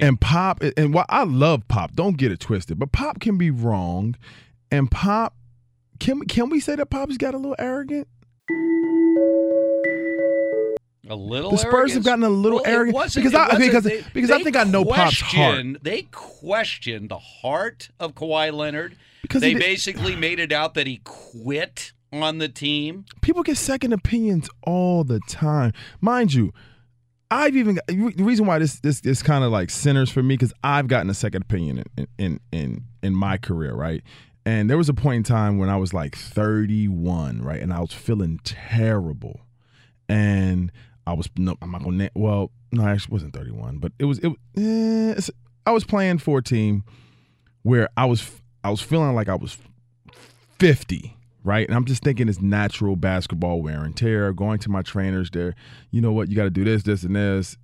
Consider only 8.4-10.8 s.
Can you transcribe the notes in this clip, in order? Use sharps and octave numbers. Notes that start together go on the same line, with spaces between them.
E4 B6
E4
C#5
C#5
E4 B6
C#5
A4